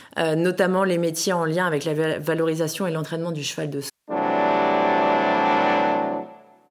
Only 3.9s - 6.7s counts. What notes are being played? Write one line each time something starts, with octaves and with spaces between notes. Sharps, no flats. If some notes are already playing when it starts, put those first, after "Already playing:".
C3 E3 F#3 G3 A3 D4